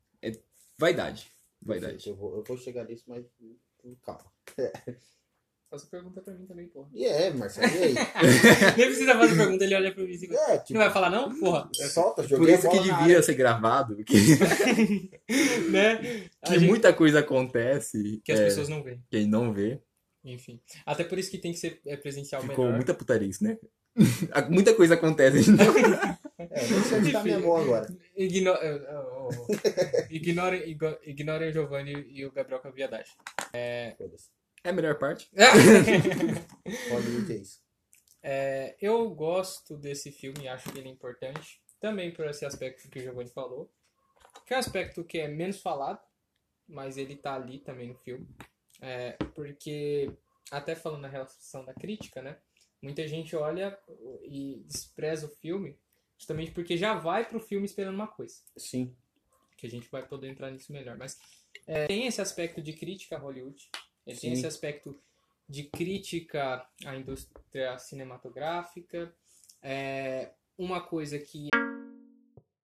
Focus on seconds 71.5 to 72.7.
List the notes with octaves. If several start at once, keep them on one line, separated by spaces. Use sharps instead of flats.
A#3 C#4